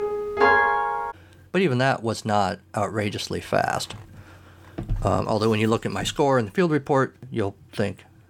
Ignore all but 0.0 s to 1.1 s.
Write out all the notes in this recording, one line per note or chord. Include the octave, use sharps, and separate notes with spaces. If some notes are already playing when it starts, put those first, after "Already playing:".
Already playing: G#4
G#4
A#4 C#5 F5 G#5 C6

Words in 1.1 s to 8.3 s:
But even that was not outrageously fast. Um, although when you look at my score in the field report, you'll think,